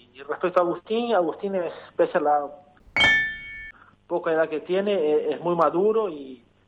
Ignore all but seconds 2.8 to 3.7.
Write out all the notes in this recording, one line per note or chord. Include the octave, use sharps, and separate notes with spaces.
A6 C#7 G7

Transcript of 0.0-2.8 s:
respecto a Agustín, Agustín es, pese a la